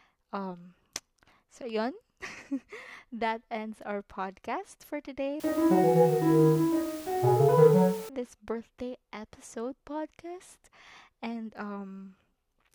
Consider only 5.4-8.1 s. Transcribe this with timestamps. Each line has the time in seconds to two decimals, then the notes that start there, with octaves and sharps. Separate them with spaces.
5.44 D#4
5.57 E4
5.71 F#3 F#4
5.83 E3
5.95 E3
6.09 D#3
6.21 D#3 E4
6.39 E4
6.55 E4
6.72 D#4
7.06 F#4
7.23 B2 G#4
7.36 C#3 A4
7.49 B4
7.57 D#3
7.61 A4
7.74 F#3